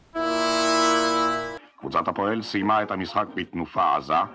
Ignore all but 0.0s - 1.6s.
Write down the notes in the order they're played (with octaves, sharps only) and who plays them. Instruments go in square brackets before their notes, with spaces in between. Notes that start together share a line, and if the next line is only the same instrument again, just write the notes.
[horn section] A#2 E4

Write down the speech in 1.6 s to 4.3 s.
קבוצת הפועל סיימה את המשחק בתנופה עזה